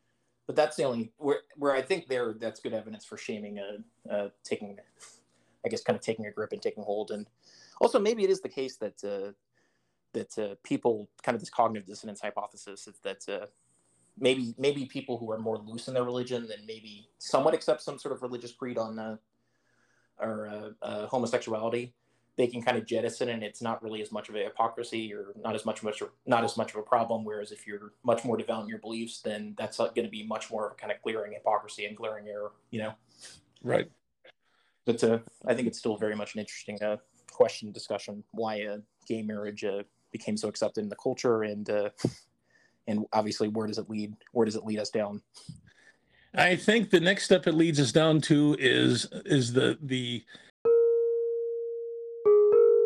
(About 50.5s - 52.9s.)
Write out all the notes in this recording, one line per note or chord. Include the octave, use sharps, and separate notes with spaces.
A#4
G#4
A#4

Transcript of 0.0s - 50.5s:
but that's the only where where I think there that's good evidence for shaming, uh, uh, taking, I guess, kind of taking a grip and taking hold, and also maybe it is the case that uh, that uh, people kind of this cognitive dissonance hypothesis is that uh, maybe maybe people who are more loose in their religion and maybe somewhat accept some sort of religious creed on uh, or uh, uh, homosexuality they can kind of jettison and it's not really as much of a hypocrisy or not as much much not as much of a problem. Whereas if you're much more devout in your beliefs then that's going to be much more of a kind of glaring hypocrisy and glaring error you know? Right. But uh, i think it's still very much an interesting uh, question discussion why gay marriage uh, became so accepted in the culture and uh, and obviously where does it lead where does it lead us down? I think the next step it leads us down to is is the the